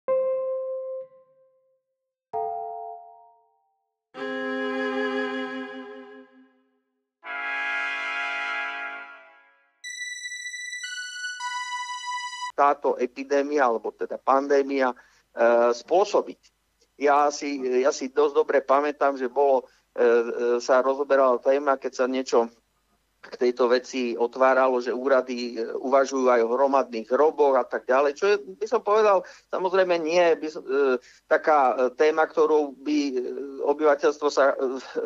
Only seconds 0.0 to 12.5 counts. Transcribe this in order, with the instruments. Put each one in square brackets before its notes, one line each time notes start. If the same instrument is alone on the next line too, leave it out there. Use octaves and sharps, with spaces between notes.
[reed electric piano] C5
[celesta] A4 F5 G5 A#5
[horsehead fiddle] C4 G#4
[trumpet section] A3 C#4 E4 G4 F5 G#5
[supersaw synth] B6
F#6
B5